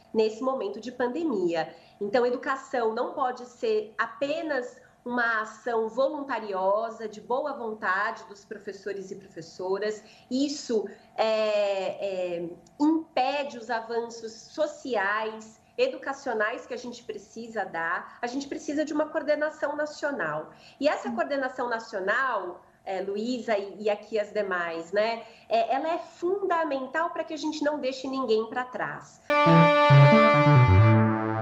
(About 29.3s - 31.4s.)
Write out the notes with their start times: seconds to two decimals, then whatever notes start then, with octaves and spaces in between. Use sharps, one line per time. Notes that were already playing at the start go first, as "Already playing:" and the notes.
Already playing: D4
29.46 E3
29.90 C#3
30.12 A3
30.34 D3
30.46 D3
30.56 B2
30.68 F#2
30.78 A2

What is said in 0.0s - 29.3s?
nesse momento de pandemia. Então, educação não pode ser apenas uma ação voluntariosa, de boa vontade dos professores e professoras. Isso é, é, impede os avanços sociais educacionais que a gente precisa dar, a gente precisa de uma coordenação nacional. E essa coordenação nacional é, Luísa e, e, aqui as demais, né? É, ela é fundamental para que a gente não deixe ninguém para trás.